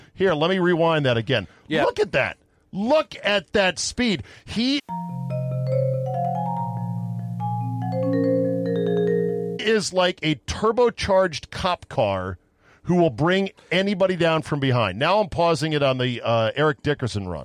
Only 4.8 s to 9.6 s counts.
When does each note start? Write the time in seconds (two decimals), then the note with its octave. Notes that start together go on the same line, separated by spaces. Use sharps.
4.89 F3 A#5
5.09 C3
5.30 C3 D#5
5.52 C3
5.67 C5
5.72 C3 C#5
5.93 C3
6.06 F#5
6.14 F3 F5
6.25 F#5
6.35 F3 G#5
6.46 A#5
6.56 A#2 A#5
6.77 F3
6.98 A#2
7.19 F3
7.40 A#2 G#5
7.61 C4
7.82 F3 F#5
7.92 C5
8.03 F3 C#4
8.13 A#4
8.24 F3 C5
8.45 F3
8.66 F3 A#4
8.76 G#4
8.86 F3 G#4
8.97 G#4
9.07 F3 A#4
9.29 F3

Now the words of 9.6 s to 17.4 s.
is like a turbocharged cop car who will bring anybody down from behind. Now I'm pausing it on the uh, Eric Dickerson run.